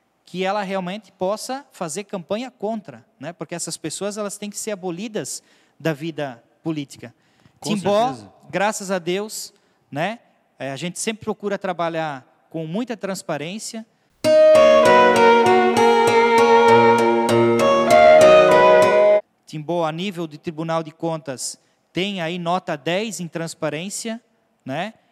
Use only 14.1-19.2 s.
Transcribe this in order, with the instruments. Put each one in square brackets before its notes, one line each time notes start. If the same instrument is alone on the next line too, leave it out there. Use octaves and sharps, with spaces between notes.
[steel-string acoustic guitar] D#4
[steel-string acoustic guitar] A#3 [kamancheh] C#5
[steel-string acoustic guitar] F#3 [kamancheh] B4
[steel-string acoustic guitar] A#3 [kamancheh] A#4
[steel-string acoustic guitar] A#3 [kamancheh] F#4
[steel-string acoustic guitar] G#4 [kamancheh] A#4
[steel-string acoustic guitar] A#3
C#4
A#2
A#2
A#2
[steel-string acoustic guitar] D#2 [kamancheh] C#5
[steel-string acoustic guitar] D#3 [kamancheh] F5
[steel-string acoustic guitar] F#3 [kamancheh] D#5
[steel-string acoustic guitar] G#3 [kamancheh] B4
[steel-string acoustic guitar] G#3